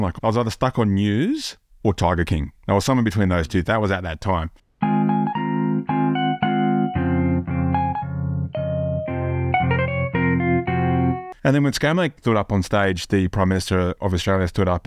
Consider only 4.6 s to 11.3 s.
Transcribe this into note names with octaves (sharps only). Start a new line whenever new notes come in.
D#3 G#3 C4 F4 G#5
G#5
G#5
D#3 G#3 C4 F4 A#5
D#3 G#3 C4 F4 G#5
F#5
D#3 G#3 C4 F4 F#5
F2 C#3 F3 C4
F2 C#3 C4
G#5
G#5
F2 C#3
F2 C#3 D#5
F2 C3 F3 C4
F#5
F2 C3 C4
A#4
C5
C#5
F2 C3 F3 C4 A#4
F4
F2 C3 F3 C4 F#4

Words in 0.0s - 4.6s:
Like I was either stuck on news or Tiger King. Was somewhere between those two. That was at that time.